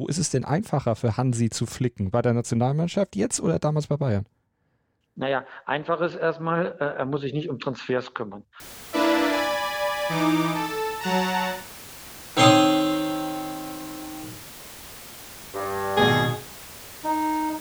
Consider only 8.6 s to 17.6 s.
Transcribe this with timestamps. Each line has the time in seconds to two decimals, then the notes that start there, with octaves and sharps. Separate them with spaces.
8.93 A#3 D4 E4 B4 D5 E5
9.31 D5 G#5 B5
10.09 E3 D#4 D6
10.55 A4
11.00 F#3 F#5 A5 A#5
12.37 D#3 C4 C#5 C6 D6 D#6
15.53 G2
15.97 G#1 B2 G#4
17.04 D#4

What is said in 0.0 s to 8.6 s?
Wo ist es denn einfacher für Hansi zu flicken? Bei der Nationalmannschaft jetzt oder damals bei Bayern? Naja, einfach ist erstmal, äh, er muss sich nicht um Transfers kümmern.